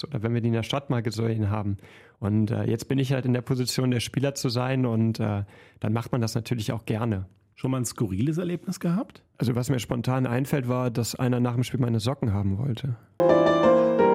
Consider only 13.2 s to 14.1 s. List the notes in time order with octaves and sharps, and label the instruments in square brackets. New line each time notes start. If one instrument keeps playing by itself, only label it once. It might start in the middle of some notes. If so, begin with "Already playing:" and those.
Already playing: [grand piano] E3 G3 [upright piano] F4 C5
[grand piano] E4 [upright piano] D5
[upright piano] D5
[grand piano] A#3 [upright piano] C5
[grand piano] G3 [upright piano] A#4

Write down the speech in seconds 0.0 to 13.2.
Oder wenn wir die in der Stadt mal gesehen haben. Und äh, jetzt bin ich halt in der Position, der Spieler zu sein und äh, dann macht man das natürlich auch gerne. Schon mal ein skurriles Erlebnis gehabt? Also was mir spontan einfällt, war, dass einer nach dem Spiel meine Socken haben wollte.